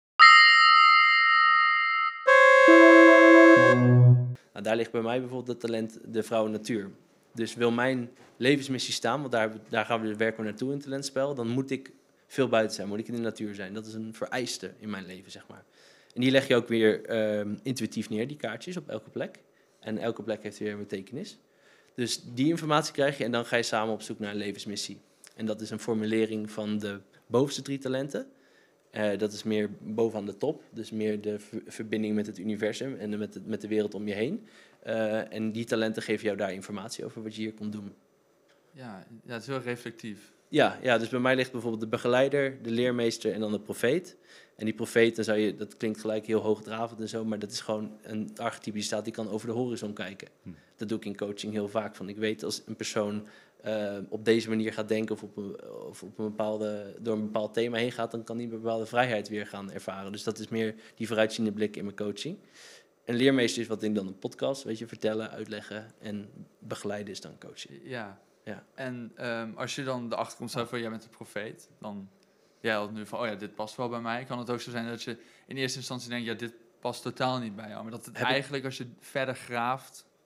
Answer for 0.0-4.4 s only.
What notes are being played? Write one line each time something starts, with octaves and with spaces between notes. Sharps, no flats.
D#6 E6 A#6 C7
C5 C#5
E4
B2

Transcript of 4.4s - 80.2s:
Nou, daar ligt bij mij bijvoorbeeld het talent de vrouw en natuur. Dus wil mijn levensmissie staan, want daar, daar gaan we werken we naartoe in het talentspel, dan moet ik veel buiten zijn, moet ik in de natuur zijn. Dat is een vereiste in mijn leven, zeg maar. En die leg je ook weer ehm, intuïtief neer, die kaartjes, op elke plek. En elke plek heeft weer een betekenis. Dus die informatie krijg je en dan ga je samen op zoek naar een levensmissie. En dat is een formulering van de bovenste drie talenten. Eh, dat is meer bovenaan de top, dus meer de ver- verbinding met het universum en met, de, met de wereld om je heen. Eh, en die talenten geven jou daar informatie over wat je hier komt doen. Ja, ja, het is heel reflectief. Ja, ja, dus bij mij ligt bijvoorbeeld de begeleider, de leermeester en dan de profeet. En die profeet, dan zou je, dat klinkt gelijk heel hoogdravend en zo, maar dat is gewoon een archetype die staat, die kan over de horizon kijken. Hm. Dat doe ik in coaching heel vaak. Van ik weet als een persoon eh, op deze manier gaat denken of, op een, of op een bepaalde, door een bepaald thema heen gaat, dan kan die een bepaalde vrijheid weer gaan ervaren. Dus dat is meer die vooruitziende blik in mijn coaching. Een leermeester is wat ik dan een podcast, weet je, vertellen, uitleggen en begeleiden is dan coaching. Ja. Ja. En ehm, als je dan erachter komt, stel voor jij bent een profeet, dan jij had nu van, oh ja, dit past wel bij mij. Kan het ook zo zijn dat je in eerste instantie denkt, ja, dit past totaal niet bij jou. Maar dat het Heb ik- eigenlijk, als je verder graaft,